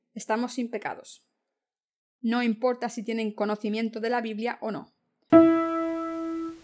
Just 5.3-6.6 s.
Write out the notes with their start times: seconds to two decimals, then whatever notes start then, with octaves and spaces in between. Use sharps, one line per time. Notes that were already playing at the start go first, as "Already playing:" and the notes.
5.33 E4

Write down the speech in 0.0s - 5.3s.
estamos sin pecados. No importa si tienen conocimiento de la Biblia o no,